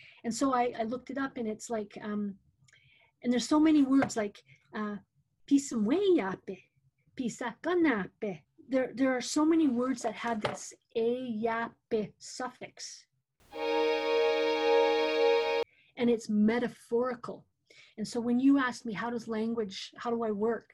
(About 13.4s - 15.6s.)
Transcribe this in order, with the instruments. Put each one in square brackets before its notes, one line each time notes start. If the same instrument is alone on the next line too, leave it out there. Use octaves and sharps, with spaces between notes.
[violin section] D#4 A#4 C#5 G#5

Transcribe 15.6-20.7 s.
and it's metaphorical. And so when you ask me, how does language, how do I work?